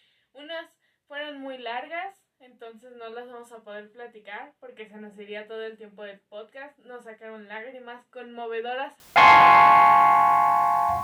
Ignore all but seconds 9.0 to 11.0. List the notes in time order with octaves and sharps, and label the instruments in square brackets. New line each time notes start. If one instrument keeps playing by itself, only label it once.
[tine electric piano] F5 F#5 G#5 A5 C6 C#6